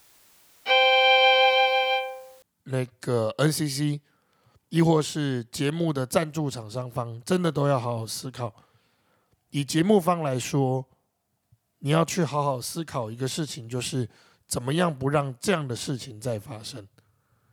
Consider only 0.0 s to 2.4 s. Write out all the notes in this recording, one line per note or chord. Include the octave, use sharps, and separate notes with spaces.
C5 G5